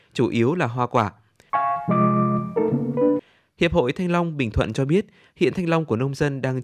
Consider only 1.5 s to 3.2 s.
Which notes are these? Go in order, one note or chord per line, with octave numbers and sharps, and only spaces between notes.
F5 G#5 C#6
C3 F3 G#3 F4 D#5 D6
A3 D#4 A4 A#4
C#3 A#3 B3
D4 B4